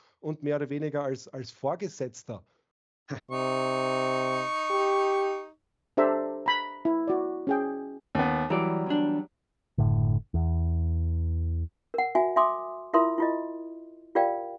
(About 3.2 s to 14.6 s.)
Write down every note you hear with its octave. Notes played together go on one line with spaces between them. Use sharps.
C3 D#4 C#6
G4
D4 G4 A4 C5 E5 A#5
A#5 B5
E4
F#4 D5
C#4 G#4 G5
D#2 B3
E3 F#3 G3 D5
E2 D4
F#1 B1 A2 D3
E2
A#4 F#5
F#4 E5 G#5
E5 G#5 C6 D6 D#6
E4 F4 A#4 E5 C6 D#6
E4 F4 D#5
F4 G4 A#4 D5 F5 G5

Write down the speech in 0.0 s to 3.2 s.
und mehr oder weniger als, als Vorgesetzter.